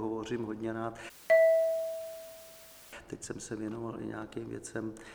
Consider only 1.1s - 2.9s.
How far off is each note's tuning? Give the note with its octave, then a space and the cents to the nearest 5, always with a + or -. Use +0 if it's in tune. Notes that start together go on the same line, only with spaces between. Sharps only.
E5 -20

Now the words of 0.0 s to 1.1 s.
hovořím, hodně rád.